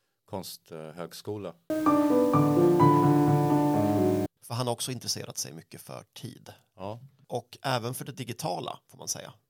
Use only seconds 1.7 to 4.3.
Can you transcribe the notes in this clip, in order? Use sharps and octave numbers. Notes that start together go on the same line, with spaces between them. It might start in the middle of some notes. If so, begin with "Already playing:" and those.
Already playing: D#4
D4 D6
B3
D3 D6
F3
D3 B5
D3
D3
D4
G#2
F#3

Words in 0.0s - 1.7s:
konsthögskola.